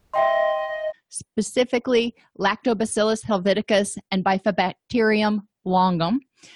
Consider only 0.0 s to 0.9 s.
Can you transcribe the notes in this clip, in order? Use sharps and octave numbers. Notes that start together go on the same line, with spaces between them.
D#5 E5 G5 C6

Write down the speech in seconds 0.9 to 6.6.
specifically Lactobacillus helveticus and Bifidobacterium longum,